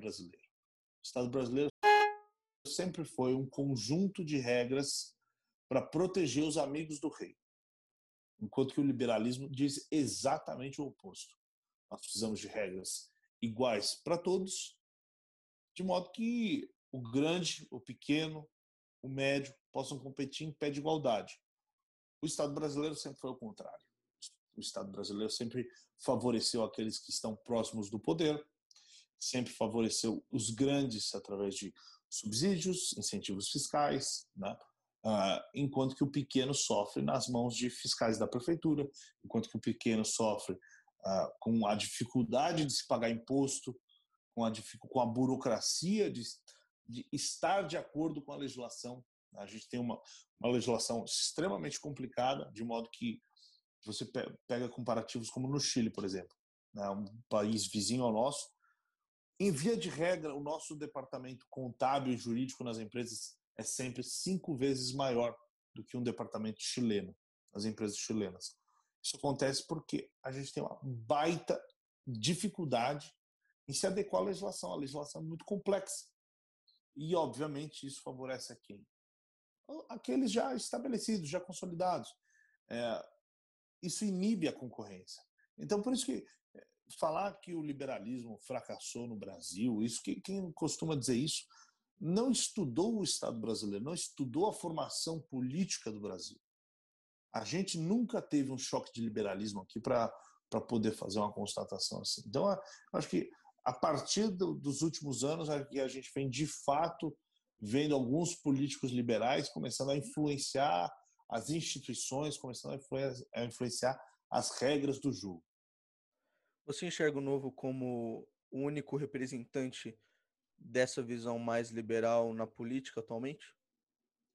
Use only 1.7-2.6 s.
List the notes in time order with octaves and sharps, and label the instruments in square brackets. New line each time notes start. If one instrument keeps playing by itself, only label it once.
[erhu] G#4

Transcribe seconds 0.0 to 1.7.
brasileiro. O Estado brasileiro